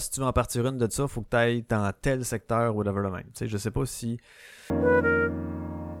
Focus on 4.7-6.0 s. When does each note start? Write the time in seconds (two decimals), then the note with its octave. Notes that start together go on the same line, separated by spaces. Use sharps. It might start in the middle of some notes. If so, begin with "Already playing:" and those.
Already playing: F2 D#3 A#3 C#4
4.81 B4
5.03 A#4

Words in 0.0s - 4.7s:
Si tu veux en partir une de ça, faut que tu ailles dans tel secteur ou whatever le même. Tu sais, je sais pas si